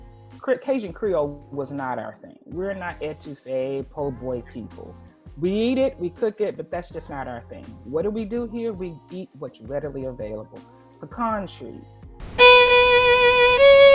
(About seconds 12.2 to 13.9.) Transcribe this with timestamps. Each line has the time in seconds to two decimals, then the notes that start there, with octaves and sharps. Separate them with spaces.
12.39 B4
12.69 B4
13.59 C#5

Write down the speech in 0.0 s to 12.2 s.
Cajun Creole was not our thing. We're not etouffee, po' boy people. We eat it, we cook it, but that's just not our thing. What do we do here? We eat what's readily available. Pecan trees,